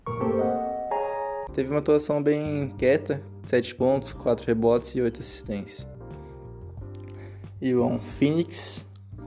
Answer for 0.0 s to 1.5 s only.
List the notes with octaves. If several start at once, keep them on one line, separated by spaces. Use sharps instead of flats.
C2 G2 A#2 A#4 C#6
A3 A#3 C4 G4 A4 C5
D#5 F#5
G#4 C#5 G#5 A#5